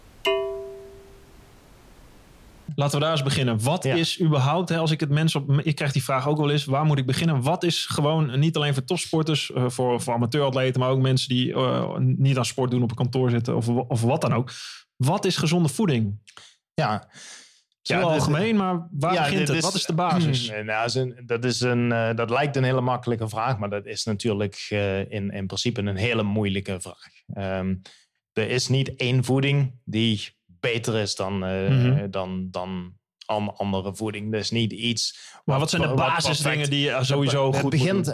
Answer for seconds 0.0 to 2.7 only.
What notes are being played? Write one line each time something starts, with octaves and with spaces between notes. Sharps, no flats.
G4 E5 B5 C7 F7 F#7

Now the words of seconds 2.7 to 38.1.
Laten we daar eens beginnen. Wat Ja. is überhaupt, hè, als ik het mensen op. Ik krijg die vraag ook wel eens: waar moet ik beginnen? Wat is gewoon, niet alleen voor topsporters, eh, voor, voor amateuratleten, maar ook mensen die eh, niet aan sport doen op een kantoor zitten of, of wat dan ook. Wat is gezonde voeding? Ja, heel dit- algemeen, maar waar Ja, begint het? is- Wat is de basis? Nou, dat, is een, eh, dat lijkt een hele makkelijke vraag, maar dat is natuurlijk in, in principe een hele moeilijke vraag. Ehm, er is niet één voeding die beter is dan, Mhm. dan, dan an- andere voeding. Is niet iets. Maar wat zijn de wat basisdingen die je sowieso het goed begint, moet doen?